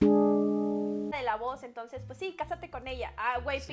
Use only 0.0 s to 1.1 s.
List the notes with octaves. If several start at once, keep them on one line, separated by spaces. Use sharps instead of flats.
G#3 D4 G#4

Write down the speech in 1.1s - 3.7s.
de la voz, entonces, pues sí, cásate con ella. Ah, güey, Sí.